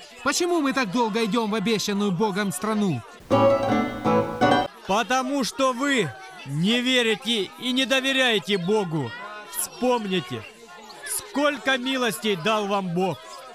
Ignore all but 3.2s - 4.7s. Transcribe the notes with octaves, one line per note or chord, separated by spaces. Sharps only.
A2 G3 C#4 C#5
E5
G5
D3 A3 D4 F#5
A2 E3 A3 C#4 E4
C#3 G3 D4 F#5
G5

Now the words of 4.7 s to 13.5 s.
Потому что вы не верите и не доверяете Богу. Вспомните, сколько милостей дал вам Бог.